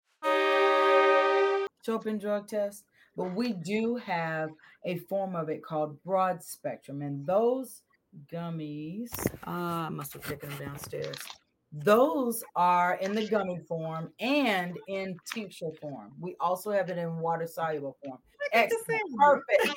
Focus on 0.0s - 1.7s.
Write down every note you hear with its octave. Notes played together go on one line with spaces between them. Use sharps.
D#4 G4 C#5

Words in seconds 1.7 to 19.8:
show up in drug tests, but we do have a form of it called broad spectrum. And those gummies, uh, I must have taken them downstairs. Those are in the gummy form and in tincture form. We also have it in water soluble form. Excellent. Perfect.